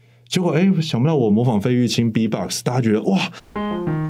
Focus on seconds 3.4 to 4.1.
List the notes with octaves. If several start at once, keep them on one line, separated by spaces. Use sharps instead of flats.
G#3
F3
D#3